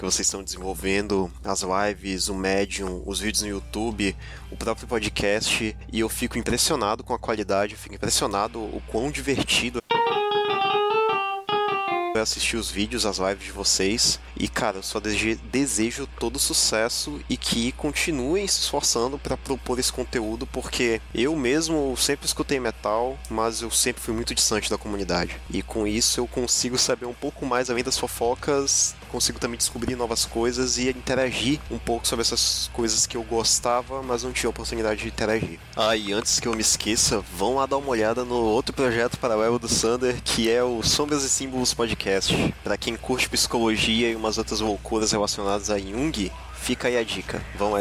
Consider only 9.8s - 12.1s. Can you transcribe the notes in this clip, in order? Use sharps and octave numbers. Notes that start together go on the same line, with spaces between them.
A#4
G4
G#4
G#4
G#4
G4
G4
G#4
A4
G4
G#4
G4
F4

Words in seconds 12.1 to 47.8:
é assistir os vídeos, as lives de vocês. E, cara, eu só desejo todo sucesso e que continuem se esforçando para propor esse conteúdo, porque eu mesmo sempre escutei metal, mas eu sempre fui muito distante da comunidade. E com isso eu consigo saber um pouco mais além das fofocas consigo também descobrir novas coisas e interagir um pouco sobre essas coisas que eu gostava, mas não tinha oportunidade de interagir. Ah, e antes que eu me esqueça, vão lá dar uma olhada no outro projeto paralelo do Sander, que é o Sombras e Símbolos Podcast. Para quem curte psicologia e umas outras loucuras relacionadas a Jung, fica aí a dica. Vão lá